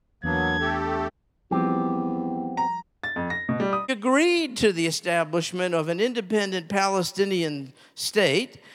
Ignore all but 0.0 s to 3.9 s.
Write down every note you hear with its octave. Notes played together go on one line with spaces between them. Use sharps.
E2 F#3 A#3 B3 D4 A5 G#6
A3 G4 A4
E2 F3 G3 B3 C4 G4
A#5
A6
F2
A#6
B2
G3
D#6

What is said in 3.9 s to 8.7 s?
agreed to the establishment of an independent Palestinian state,